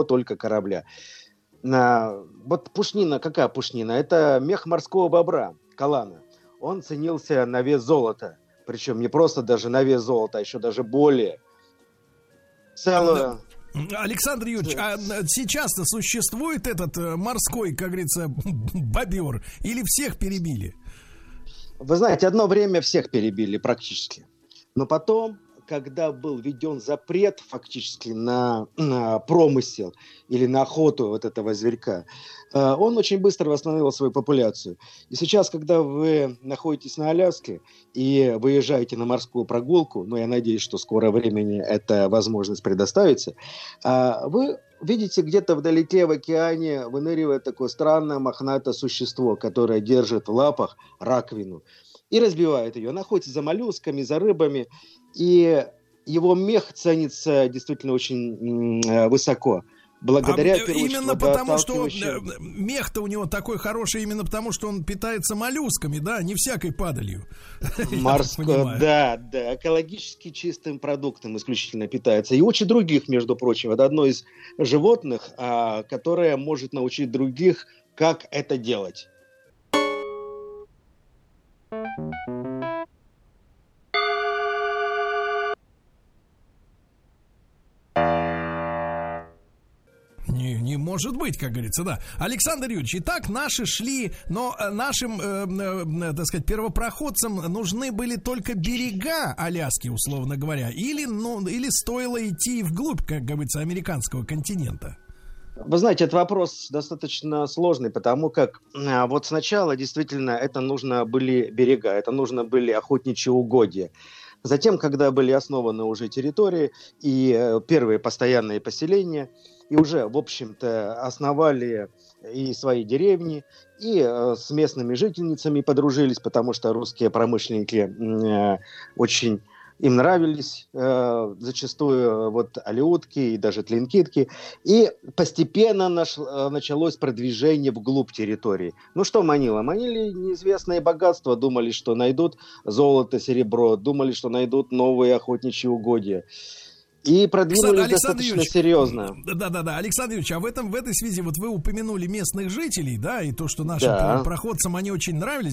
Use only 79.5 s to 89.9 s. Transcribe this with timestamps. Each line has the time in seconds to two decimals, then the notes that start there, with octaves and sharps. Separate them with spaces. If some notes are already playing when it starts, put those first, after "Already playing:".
79.73 D4 G#4 C#5 C#6
81.72 A3
81.85 G5
81.98 D#2
82.12 F#5
82.27 B2
82.44 C3
82.62 E4
83.94 G#4 F5 D6 F#6
87.96 E2 D5 F5